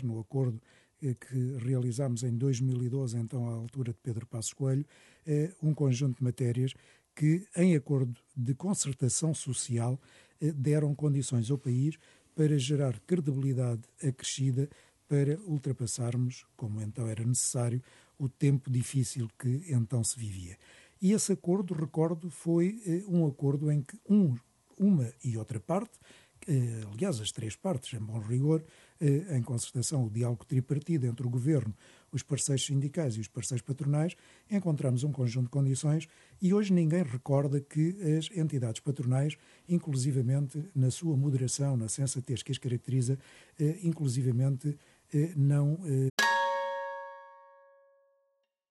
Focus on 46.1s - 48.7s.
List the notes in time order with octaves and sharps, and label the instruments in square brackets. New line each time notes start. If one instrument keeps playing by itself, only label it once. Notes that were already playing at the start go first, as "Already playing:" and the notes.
[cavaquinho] C#5 A#5